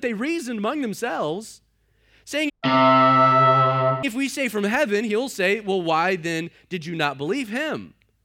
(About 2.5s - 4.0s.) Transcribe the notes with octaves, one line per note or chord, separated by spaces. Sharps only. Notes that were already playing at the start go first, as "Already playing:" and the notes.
C3 E5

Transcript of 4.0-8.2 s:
If we say from heaven, he'll say, Well, why then did you not believe him?